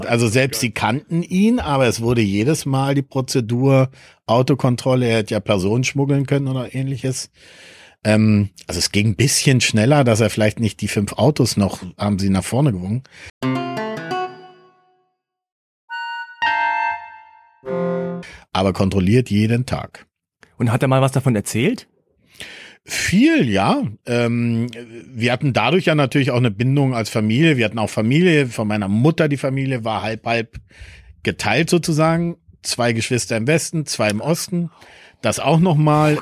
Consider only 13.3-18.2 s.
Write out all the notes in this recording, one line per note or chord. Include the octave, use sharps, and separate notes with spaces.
C3
F4
A3
E3
F#4
A#5 F#6
F5 A5 A#5 G6
C3 F3